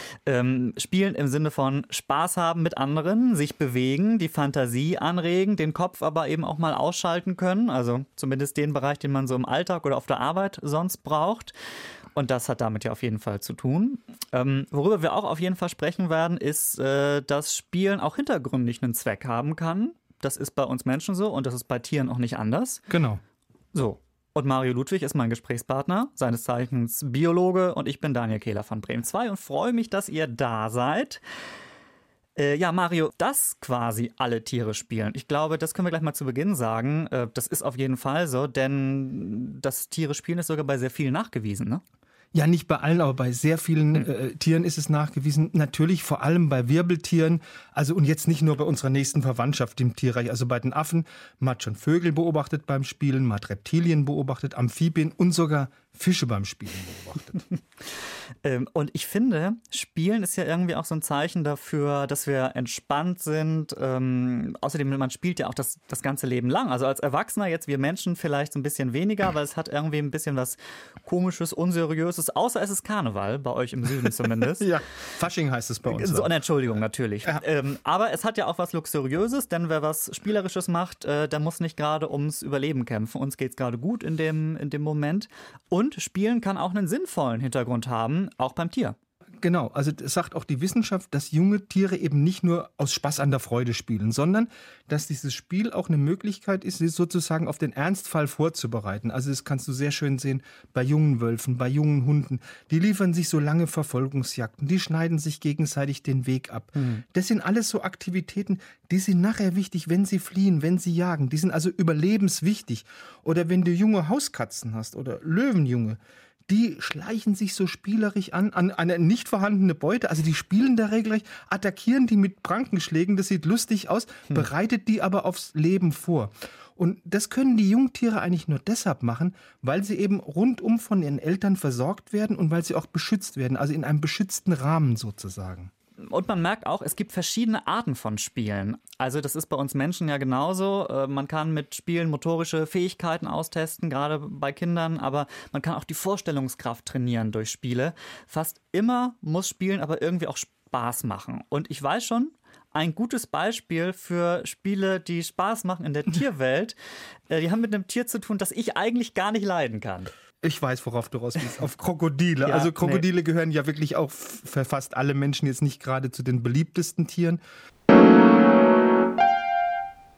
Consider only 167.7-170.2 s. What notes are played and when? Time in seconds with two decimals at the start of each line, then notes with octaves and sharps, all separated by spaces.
167.89 E3 F#3 A3 A#3 C#4 D#4
169.18 F5 G5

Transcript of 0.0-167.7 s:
Ähm, spielen im Sinne von Spaß haben mit anderen, sich bewegen, die Fantasie anregen, den Kopf aber eben auch mal ausschalten können. Also zumindest den Bereich, den man so im Alltag oder auf der Arbeit sonst braucht. Und das hat damit ja auf jeden Fall zu tun. Ähm, worüber wir auch auf jeden Fall sprechen werden, ist, äh, dass Spielen auch hintergründig einen Zweck haben kann. Das ist bei uns Menschen so und das ist bei Tieren auch nicht anders. Genau. So. Und Mario Ludwig ist mein Gesprächspartner, seines Zeichens Biologe und ich bin Daniel Kehler von Bremen 2 und freue mich, dass ihr da seid. Äh, ja, Mario, dass quasi alle Tiere spielen. Ich glaube, das können wir gleich mal zu Beginn sagen. Äh, das ist auf jeden Fall so, denn das Tiere spielen ist sogar bei sehr vielen nachgewiesen, ne? Ja, nicht bei allen, aber bei sehr vielen hm. äh, Tieren ist es nachgewiesen. Natürlich vor allem bei Wirbeltieren. Also und jetzt nicht nur bei unserer nächsten Verwandtschaft im Tierreich. Also bei den Affen. Man hat schon Vögel beobachtet beim Spielen, man hat Reptilien beobachtet, Amphibien und sogar Fische beim Spielen beobachtet. ähm, und ich finde, Spielen ist ja irgendwie auch so ein Zeichen dafür, dass wir entspannt sind. Ähm, außerdem, man spielt ja auch das, das ganze Leben lang. Also als Erwachsener jetzt, wir Menschen vielleicht so ein bisschen weniger, weil es hat irgendwie ein bisschen was Komisches, Unseriöses, außer es ist Karneval, bei euch im Süden zumindest. ja, Fasching heißt es bei uns. So, Entschuldigung, natürlich. Ja. Ähm, aber es hat ja auch was Luxuriöses, denn wer was Spielerisches macht, äh, der muss nicht gerade ums Überleben kämpfen. Uns geht es gerade gut in dem, in dem Moment. Und und Spielen kann auch einen sinnvollen Hintergrund haben, auch beim Tier. Genau, also das sagt auch die Wissenschaft, dass junge Tiere eben nicht nur aus Spaß an der Freude spielen, sondern dass dieses Spiel auch eine Möglichkeit ist, sie sozusagen auf den Ernstfall vorzubereiten. Also das kannst du sehr schön sehen bei jungen Wölfen, bei jungen Hunden. Die liefern sich so lange Verfolgungsjagden, die schneiden sich gegenseitig den Weg ab. Mhm. Das sind alles so Aktivitäten, die sind nachher wichtig, wenn sie fliehen, wenn sie jagen. Die sind also überlebenswichtig. Oder wenn du junge Hauskatzen hast oder Löwenjunge, die schleichen sich so spielerisch an, an eine nicht vorhandene Beute. Also die spielen da regelrecht, attackieren die mit Prankenschlägen, das sieht lustig aus, hm. bereitet die aber aufs Leben vor. Und das können die Jungtiere eigentlich nur deshalb machen, weil sie eben rundum von ihren Eltern versorgt werden und weil sie auch beschützt werden, also in einem beschützten Rahmen sozusagen und man merkt auch, es gibt verschiedene Arten von Spielen. Also das ist bei uns Menschen ja genauso. Äh, man kann mit Spielen motorische Fähigkeiten austesten, gerade bei Kindern, aber man kann auch die Vorstellungskraft trainieren durch Spiele. Fast immer muss Spielen aber irgendwie auch Spaß machen. Und ich weiß schon, ein gutes Beispiel für Spiele, die Spaß machen in der Tierwelt. Äh, die haben mit einem Tier zu tun, das ich eigentlich gar nicht leiden kann. Ich weiß, worauf du raus willst. Auf Krokodile. ja, also Krokodile nee. gehören ja wirklich auch für fast alle Menschen jetzt nicht gerade zu den beliebtesten Tieren.